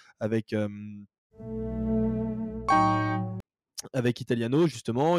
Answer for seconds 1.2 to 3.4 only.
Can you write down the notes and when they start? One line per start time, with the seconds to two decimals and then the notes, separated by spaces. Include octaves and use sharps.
1.37 B1 A3
2.69 A2 F#3 D#4 G5 C#6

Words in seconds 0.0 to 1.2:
euh,